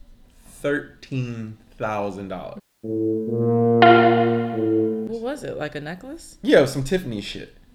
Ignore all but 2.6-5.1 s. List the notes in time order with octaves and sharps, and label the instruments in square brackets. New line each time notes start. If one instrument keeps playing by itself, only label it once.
[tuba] A2
A#2
[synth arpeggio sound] F4
[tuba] A2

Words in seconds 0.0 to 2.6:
thirteen thousand dollars.